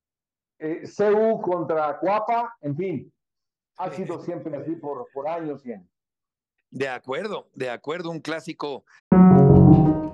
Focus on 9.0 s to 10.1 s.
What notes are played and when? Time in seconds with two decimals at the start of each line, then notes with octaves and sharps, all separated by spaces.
9.12 F#3
9.31 C#3
9.49 F#1
9.67 D#3
9.86 D#4